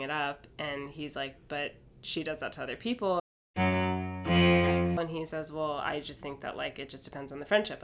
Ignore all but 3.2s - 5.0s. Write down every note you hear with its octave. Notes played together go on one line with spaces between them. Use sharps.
F#2 F#3
F2 F3